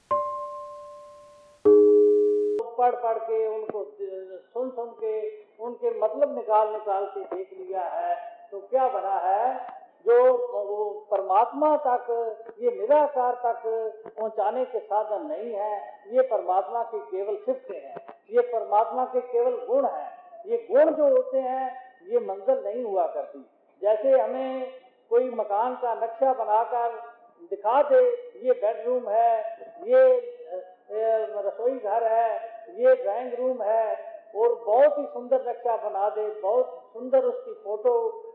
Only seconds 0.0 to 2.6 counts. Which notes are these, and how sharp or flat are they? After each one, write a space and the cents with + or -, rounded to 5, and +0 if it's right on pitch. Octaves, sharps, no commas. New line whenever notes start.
D5 +0 C6 +15
D#4 -15 G#4 +5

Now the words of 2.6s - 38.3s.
पढ़ पढ़ के, उनको सुन सुन के, उनके मतलब निकाल निकाल के देख लिया है तो क्या बना है? जो वो परमात्मा तक, ये निराकार तक पहुँचाने के साधन नहीं है, ये परमात्मा की केवल सिफ्त हैं, ये परमात्मा के केवल गुण हैं, ये गुण जो होते हैं, ये मंजिल नहीं हुआ करती। जैसे हमें कोई मकान का नक्शा बनाकर दिखा दे, ये बेडरूम है, ये रसोई घर है, ये ड्राइंग रूम है, और बहुत ही सुंदर नक्शा बना दे, बहुत सुंदर उसकी फ़ोटो